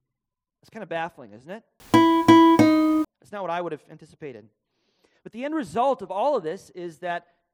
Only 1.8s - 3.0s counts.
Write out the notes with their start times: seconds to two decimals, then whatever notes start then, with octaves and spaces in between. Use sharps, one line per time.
1.94 E4
2.28 E4
2.59 D#4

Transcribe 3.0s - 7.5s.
It's not what I would have anticipated. But the end result of all of this is that